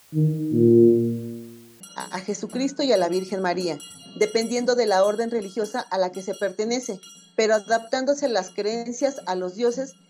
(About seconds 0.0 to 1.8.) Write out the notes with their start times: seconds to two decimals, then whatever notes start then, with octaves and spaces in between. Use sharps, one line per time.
0.14 D#3
0.52 A#2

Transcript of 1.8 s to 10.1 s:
a Jesucristo y a la Virgen María, dependiendo de la orden religiosa a la que se pertenece, pero adaptándose las creencias a los dioses